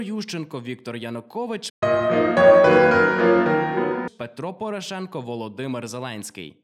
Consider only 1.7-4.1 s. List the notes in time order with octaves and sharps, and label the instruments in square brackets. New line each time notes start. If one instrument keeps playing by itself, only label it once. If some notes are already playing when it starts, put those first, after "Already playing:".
[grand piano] A#2 D#5
F3 A#3 D#4
F2 C#5
D#3 F#3 A#3 B4
F#2 A#4
F3 A#3 C#4 F4
D#3 A#4
F#3 B3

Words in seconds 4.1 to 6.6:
Петро Порошенко, Володимир Зеленський.